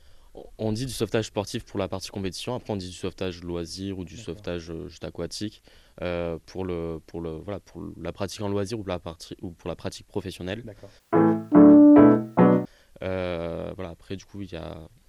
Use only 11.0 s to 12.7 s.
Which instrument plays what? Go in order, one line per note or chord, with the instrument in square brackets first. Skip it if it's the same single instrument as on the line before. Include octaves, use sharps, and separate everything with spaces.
[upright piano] A2 E3 A3
[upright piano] A2 F#3 A3 [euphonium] D4
[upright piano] B2 A3 E4
B2 F#3 B3 D4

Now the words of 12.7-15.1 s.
voilà, après, du coup, il y a,